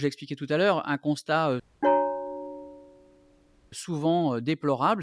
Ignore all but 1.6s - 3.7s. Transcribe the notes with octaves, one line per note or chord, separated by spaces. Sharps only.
D4 F#4 C#5 A#5